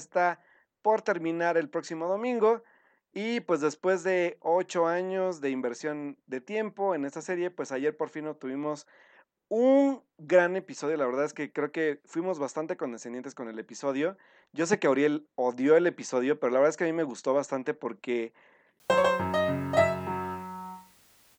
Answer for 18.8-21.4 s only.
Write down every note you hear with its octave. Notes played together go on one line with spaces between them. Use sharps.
F#3 C5
C#5
C5
F#2
D#5
C#3
D#5
F#2 E5
F#3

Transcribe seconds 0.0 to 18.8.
está por terminar el próximo domingo. Y pues después de ocho años de inversión de tiempo en esta serie, pues ayer por fin tuvimos un gran episodio, la verdad es que creo que fuimos bastante condescendientes con el episodio. Yo sé que Auriel odió el episodio, pero la verdad es que a mí me gustó bastante porque